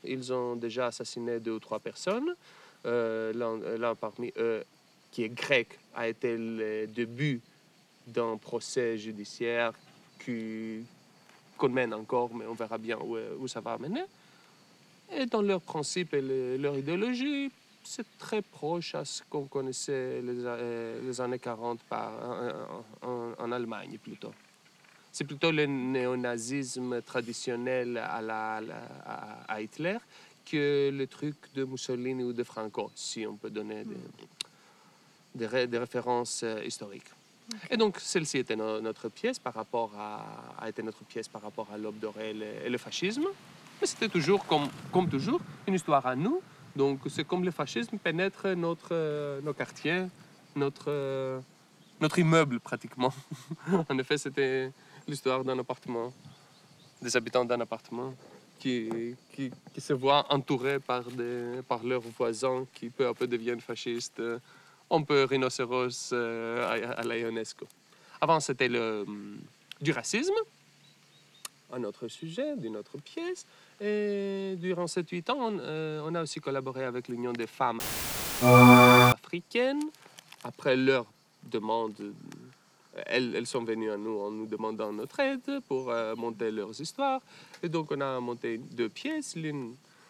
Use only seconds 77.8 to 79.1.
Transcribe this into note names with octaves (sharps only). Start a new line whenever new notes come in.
B2 D6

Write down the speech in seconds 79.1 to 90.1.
africaines. Après leur demande, euh, elles, elles sont venues à nous en nous demandant notre aide pour euh, monter leurs histoires. Et donc, on a monté deux pièces. L'une